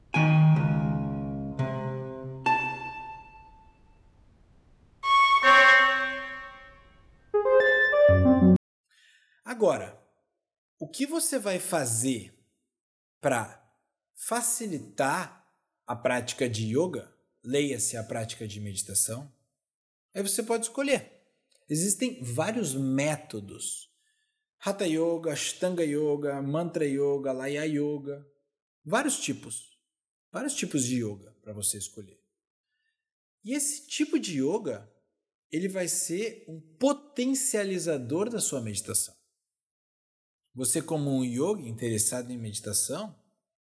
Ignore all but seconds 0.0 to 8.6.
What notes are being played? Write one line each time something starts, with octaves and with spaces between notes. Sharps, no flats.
D#3 G5 G#5
C#2
C3
A5
C#6
C4 C#5
G#4
C5
A6
D5
F#2
C4
F#3